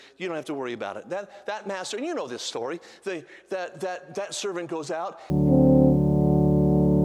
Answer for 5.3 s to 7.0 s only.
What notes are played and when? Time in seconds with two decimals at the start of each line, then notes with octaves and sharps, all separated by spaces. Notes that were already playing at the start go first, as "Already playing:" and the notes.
Already playing: D2 D3 F#3
5.48 C4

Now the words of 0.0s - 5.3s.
You don't have to worry about it. That, that master, and you know this story, the, that, that, that servant goes out,